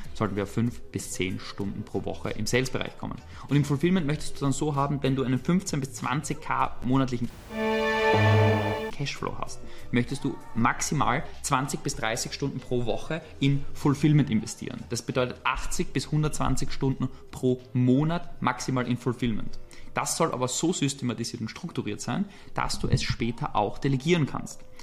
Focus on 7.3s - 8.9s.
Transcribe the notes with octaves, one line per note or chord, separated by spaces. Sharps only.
A3 D5
G#2